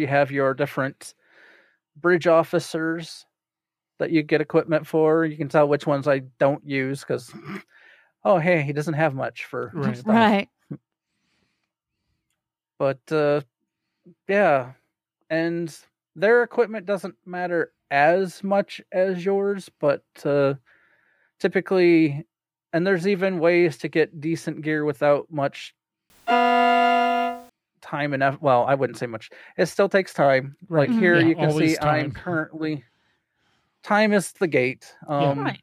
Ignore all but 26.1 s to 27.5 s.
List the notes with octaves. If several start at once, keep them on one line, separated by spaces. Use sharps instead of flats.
B3 F5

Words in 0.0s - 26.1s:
You have your different bridge officers that you get equipment for. You can tell which ones I don't use because. Oh, hey, he doesn't have much for Right. stuff. Right. but uh yeah and their equipment doesn't matter as much as yours but uh typically and there's even ways to get decent gear without much